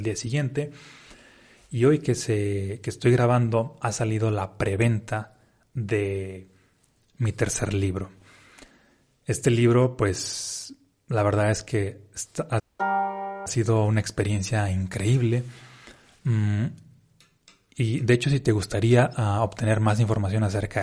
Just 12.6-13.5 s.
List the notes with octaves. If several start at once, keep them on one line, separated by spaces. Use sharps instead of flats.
G3 A#4 G5 D6